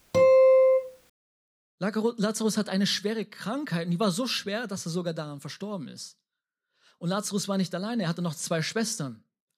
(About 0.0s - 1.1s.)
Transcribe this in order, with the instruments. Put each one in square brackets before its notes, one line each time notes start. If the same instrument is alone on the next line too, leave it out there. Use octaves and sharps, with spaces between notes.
[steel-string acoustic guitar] C5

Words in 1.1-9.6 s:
Lazarus hat eine schwere Krankheit und die war so schwer, dass er sogar daran verstorben ist. Und Lazarus war nicht alleine, er hatte noch zwei Schwestern.